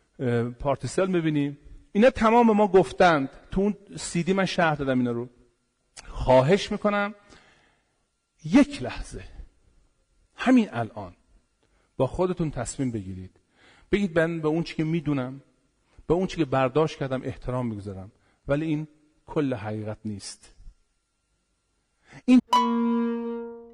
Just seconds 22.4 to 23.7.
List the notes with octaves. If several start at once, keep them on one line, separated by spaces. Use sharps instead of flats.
A#3 B5 C#6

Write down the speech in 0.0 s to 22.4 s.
پارتیسل می‌بینیم. اینا تمام ما گفتند. تو اون سیدی من شهر دادم اینا رو. خواهش می‌کنم یک لحظه. همین الان. با خودتون تصمیم بگیرید. بگید من به اون چی که می‌دونم به اون چی که برداشت کردم احترام می‌گذارم. ولی این کل حقیقت نیست. این